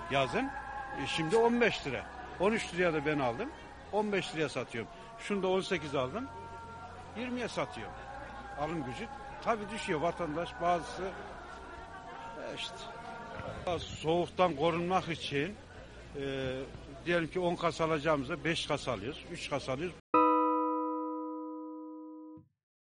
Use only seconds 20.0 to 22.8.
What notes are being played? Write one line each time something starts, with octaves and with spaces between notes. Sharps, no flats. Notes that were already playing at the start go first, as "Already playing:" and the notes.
D#4 B4 B5 D#6 E6